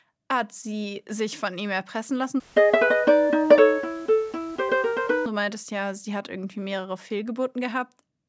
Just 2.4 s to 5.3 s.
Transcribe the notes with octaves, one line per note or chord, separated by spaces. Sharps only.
G#4 D#5
E5
B4
D#5
D#4 D5
D#4
D5
A4 C#5
E4
A4
E4
G4 C5
C5
A#4
C5
D#4 B4